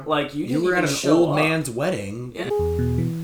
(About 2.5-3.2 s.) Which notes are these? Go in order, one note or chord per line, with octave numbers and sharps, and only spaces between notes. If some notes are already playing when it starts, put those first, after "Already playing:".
Already playing: G#4
E2
B2
E3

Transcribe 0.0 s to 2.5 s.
Like you, You were at an old up. man's wedding, Yeah.